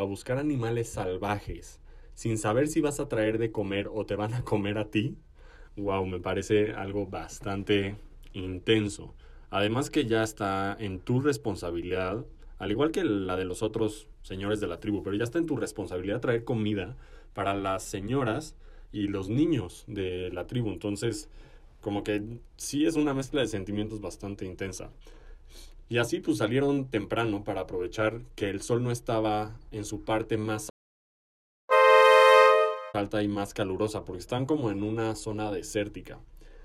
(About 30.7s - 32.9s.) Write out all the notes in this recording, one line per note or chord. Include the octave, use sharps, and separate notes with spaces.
A4 C5 D#5